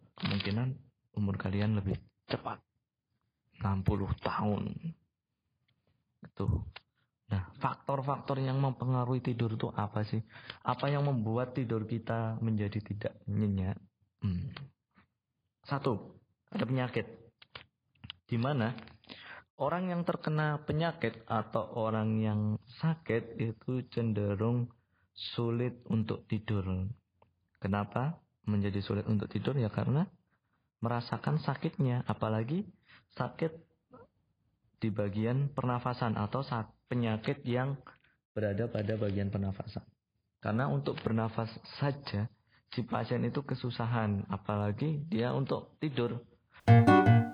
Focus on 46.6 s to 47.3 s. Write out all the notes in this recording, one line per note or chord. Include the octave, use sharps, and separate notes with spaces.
A#2
G3 D4 F#4
A#2